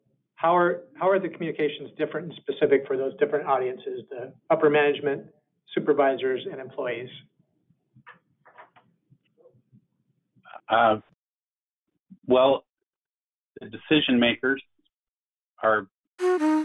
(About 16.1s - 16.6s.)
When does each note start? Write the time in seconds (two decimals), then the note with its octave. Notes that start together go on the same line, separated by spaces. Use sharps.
16.20 F#4
16.39 D#4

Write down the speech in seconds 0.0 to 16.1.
how are, how are the communications different and specific for those different audiences, the upper management, supervisors, and employees? Uh, well, the decision makers are